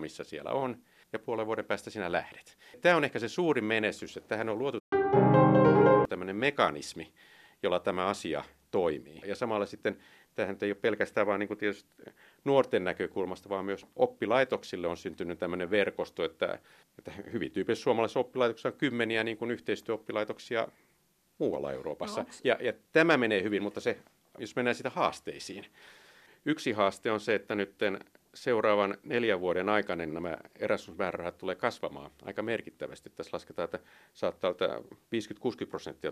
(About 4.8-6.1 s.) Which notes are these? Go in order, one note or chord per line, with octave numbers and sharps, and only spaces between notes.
G4
C3 D#3 G3 G#4
C5
C5
A#4
G#4
A#4
C5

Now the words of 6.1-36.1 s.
tämmöinen mekanismi, jolla tämä asia toimii. Ja samalla sitten tähän ei ole pelkästään vain niin tietysti nuorten näkökulmasta, vaan myös oppilaitoksille on syntynyt tämmöinen verkosto, että, että hyvin tyypillisesti suomalaisissa oppilaitoksissa on kymmeniä niin kuin yhteistyöoppilaitoksia muualla Euroopassa. No, ja, ja tämä menee hyvin, mutta se, jos mennään sitä haasteisiin. Yksi haaste on se, että nyt seuraavan neljän vuoden aikana nämä Erasmus-määrärahat tulee kasvamaan aika merkittävästi. Tässä lasketaan, että saattaa 50-60 prosenttia